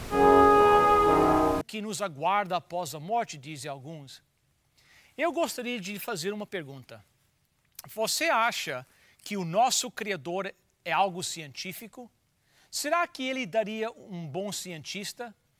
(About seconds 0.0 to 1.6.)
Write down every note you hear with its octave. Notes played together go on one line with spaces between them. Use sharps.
F#2 G#4
E2
F#2 D#3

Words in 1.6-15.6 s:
que nos aguarda após a morte, dizem alguns. Eu gostaria de fazer uma pergunta. Você acha que o nosso Criador é algo científico? Será que ele daria um bom cientista?